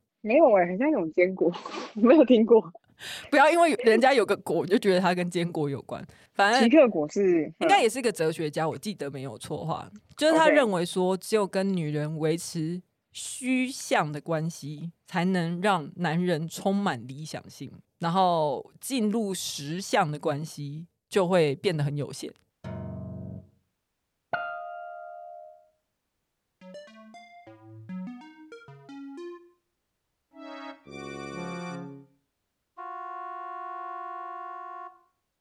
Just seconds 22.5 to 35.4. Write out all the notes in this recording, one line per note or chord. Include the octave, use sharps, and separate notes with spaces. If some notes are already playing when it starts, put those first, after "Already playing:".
C#2 F#2 A#2
D#5 F5
F#3
D5
A3
F5
A2
F#3
B3
D#4
A#4
C#3
C#4
F4
C#4 D#4 E5
C#2 F#4 D6
F3
C#3
F4 F#4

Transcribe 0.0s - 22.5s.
没有哎、欸，好像有坚果，没有听过。不要因为人家有个果，你就觉得它跟坚果有关。反正齐克果是应该也是一个哲学家，我记得没有错的话，就是他认为说，只有跟女人维持。虚像的关系才能让男人充满理想性，然后进入实相的关系就会变得很有限。